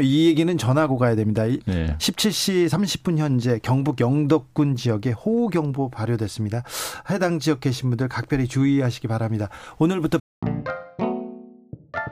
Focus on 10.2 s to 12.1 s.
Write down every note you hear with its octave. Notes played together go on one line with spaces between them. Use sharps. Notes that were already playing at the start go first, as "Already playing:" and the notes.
A#1 D3
C5 D#5 F5 G5
F#3 A3 B3
D5 E5 F5 A5